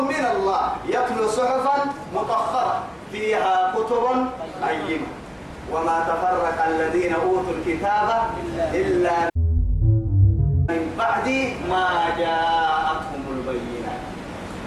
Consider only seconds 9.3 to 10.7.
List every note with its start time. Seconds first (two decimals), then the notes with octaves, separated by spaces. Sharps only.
9.35 E2
9.56 G1
9.81 A2
10.06 G2
10.21 C2
10.38 C#3
10.53 F2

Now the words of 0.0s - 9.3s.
من الله يتلو صحفا مطهرة فيها كتب قيمة. وما تفرق الذين أوتوا الكتاب إلا